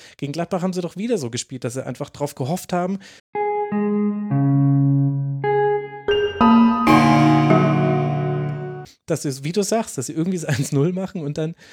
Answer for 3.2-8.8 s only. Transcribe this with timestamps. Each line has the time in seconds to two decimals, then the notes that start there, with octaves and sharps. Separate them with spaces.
3.35 G#4
3.72 G#3
4.31 C#3
5.44 G#4
6.08 G#4 G6 F7
6.41 A#3 A5 B5 D#6
6.87 D2 A#2 D#4 F#5 G#5 C6
7.50 F#3 F#4